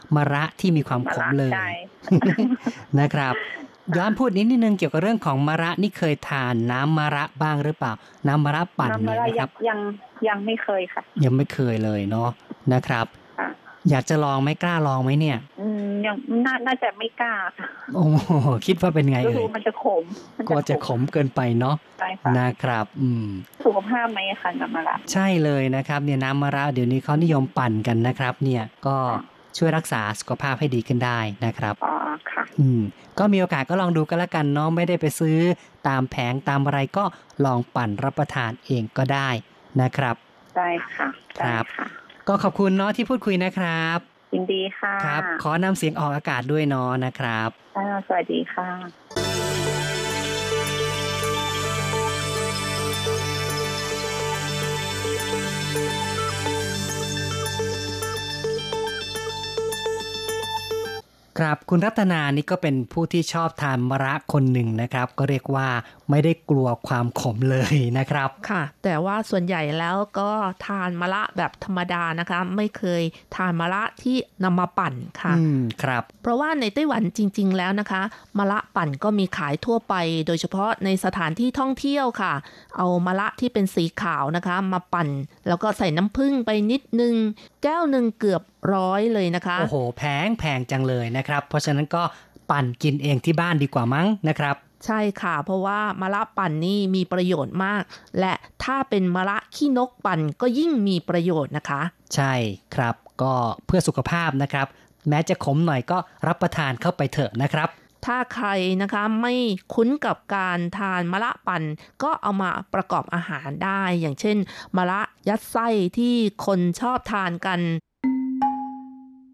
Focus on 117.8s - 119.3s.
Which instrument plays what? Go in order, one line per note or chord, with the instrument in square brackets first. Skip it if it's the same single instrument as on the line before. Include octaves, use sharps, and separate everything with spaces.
[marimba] C4
G#5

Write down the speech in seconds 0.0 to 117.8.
มะระที่มีความมาขมละเลยได้นะครับย้อนพูดนิดนิดนึงเกี่ยวกับเรื่องของมะระนี่เคยทานน้ำมะระบ้างหรือเปล่าน้ำมะระปั่นน้ำมะเนี่ยระนะคยัรับงยังยังไม่เคยค่ะ ยังไม่เคยเลยเนาะนะครับค่ะอยากจะลองไหมกล้าลองไหมเนี่ย อืมยังน่าน่าจะไม่กล้าค่ะโอ้โหคิดว่าเป็นไงก็เอ่คืยอมันจะขมมันกลัวจะขมเกินไปเนาะใช่ค่ะนะครับ อืมสุขภาพไหมคะน้ำมะระใช่เลยนะครับ เนี่ยน้ำมะระเดี๋ยวนี้เขานิยมปั่นกันนะครับ เนี่ยก็ช่วยรักษาสุขภาพให้ดีขึ้นได้นะครับอ๋อค่ะ อืมก็มีโอกาสก็ลองดูกันละกันเนาะไม่ได้ไปซื้อตามแผงตามอะไรก็ลองปั่นรับประทานเองก็ได้นะครับได้ค่ะครับได้ค่ะก็ขอบคุณเนาะที่พูดคุยนะครับยินดีค่ะครับ ขอนำเสียงออกอากาศด้วยเนาะนะครับอ่าสวัสดีค่ะครับคุณรัตนานี่ก็เป็นผู้ที่ชอบทานมะระคนหนึ่งนะครับ ก็เรียกว่าไม่ได้กลัวความขมเลยนะครับค่ะ แต่ว่าส่วนใหญ่แล้วก็ทานมะระแบบธรรมดานะคะ ไม่เคยทานมะระที่นำมาปั่นค่ะอืมครับ เพราะว่าในไต้หวันจริง ๆ แล้วนะคะมะระปั่นก็มีขายทั่วไปโดยเฉพาะในสถานที่ท่องเที่ยวค่ะเอามะระที่เป็นสีขาวนะคะ มาปั่นแล้วก็ใส่น้ำผึ้งไปนิดนึงแก้วหนึ่งเกือบร้อยเลยนะคะ โอ้โห แพงแพงจังเลยนะครับ เพราะฉะนั้นก็ปั่นกินเองที่บ้านดีกว่ามั้งนะครับใช่ค่ะ เพราะว่ามะระปั่นนี่มีประโยชน์มากและถ้าเป็นมะระขี้นกปั่นก็ยิ่งมีประโยชน์นะคะใช่ครับก็เพื่อสุขภาพนะครับแม้จะขมหน่อยก็รับประทานเข้าไปเถอะนะครับถ้าใครนะคะไม่คุ้นกับการทานมะระปั่นก็เอามาประกอบอาหารได้ อย่างเช่นมะระยัดไส้ที่คนชอบทานกัน